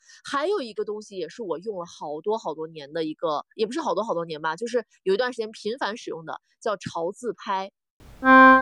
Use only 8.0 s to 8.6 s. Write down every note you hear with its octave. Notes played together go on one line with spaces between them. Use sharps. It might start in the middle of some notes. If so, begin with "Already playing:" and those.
C4